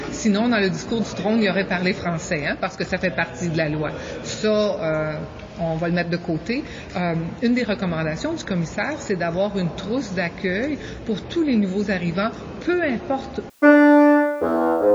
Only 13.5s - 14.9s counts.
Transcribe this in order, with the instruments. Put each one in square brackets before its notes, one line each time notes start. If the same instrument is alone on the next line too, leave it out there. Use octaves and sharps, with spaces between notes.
[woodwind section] D4
E2
G#2